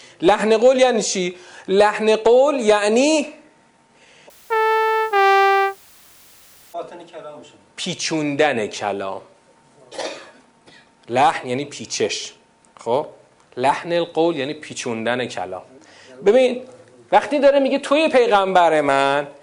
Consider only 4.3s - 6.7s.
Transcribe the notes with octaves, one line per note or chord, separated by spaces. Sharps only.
A4
G4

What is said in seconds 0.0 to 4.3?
لحن قول یعنی چی؟ لحن قول یعنی